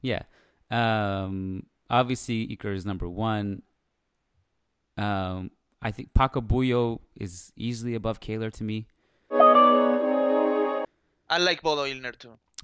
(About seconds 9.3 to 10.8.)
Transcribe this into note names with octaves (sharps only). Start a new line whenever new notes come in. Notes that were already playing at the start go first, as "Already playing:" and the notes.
Already playing: B3 D#4 G#4 C#5
D#5
D5
C4 D#4 G#4 C#5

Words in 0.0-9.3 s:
Yeah. Um, obviously, Iker is number one. Um, I think Paco Buyo is easily above Keylor to me.